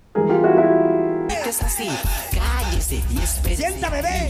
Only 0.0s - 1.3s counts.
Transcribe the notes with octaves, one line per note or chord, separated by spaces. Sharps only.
G2 E3 G#4 A#4
F4 G4
E4 F#4
E4 F#4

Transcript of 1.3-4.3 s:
Es así. Cállese y espere. Sienta, bebé.